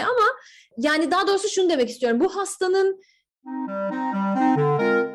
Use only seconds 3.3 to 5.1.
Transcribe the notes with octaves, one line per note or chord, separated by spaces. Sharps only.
C4 D#4
G3
C4 D#4
G3
C4 D#4
D3
G#3 C4 F4 A#4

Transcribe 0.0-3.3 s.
ama yani daha doğrusu şunu demek istiyorum. Bu hastanın